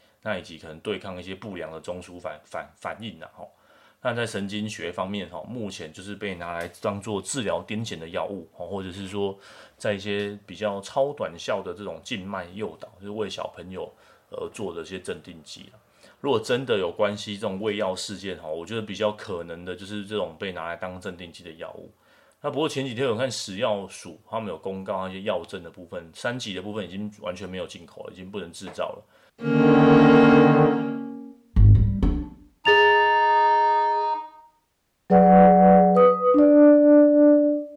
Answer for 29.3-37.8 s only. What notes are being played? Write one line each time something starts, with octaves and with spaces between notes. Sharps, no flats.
D3 D#3 A#3 C#4
G#1
G3
D4
D#4 G#4 A6 F7
F#3 G#4 B4 D5 F#5
B4 D#6
D4 D5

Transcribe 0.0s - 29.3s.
那以及可能对抗一些不良的中枢反反反应的吼。那在神经学方面哈，目前就是被拿来当做治疗癫痫的药物哦，或者是说在一些比较超短效的这种静脉诱导，就是为小朋友而做的一些镇定剂。如果真的有关系这种胃药事件哈，我觉得比较可能的就是这种被拿来当镇定剂的药物。那不过前几天我看食药署他们有公告那些药证的部分，三级的部分已经完全没有进口了，已经不能制造了。